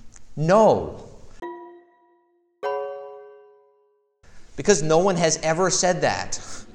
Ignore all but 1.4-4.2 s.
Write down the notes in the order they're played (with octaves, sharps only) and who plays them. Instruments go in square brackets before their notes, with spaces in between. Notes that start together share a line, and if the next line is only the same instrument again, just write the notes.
[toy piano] F4 F5
G#4 C#5 F#5 G#5 B5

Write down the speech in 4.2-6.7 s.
because no one has ever said that.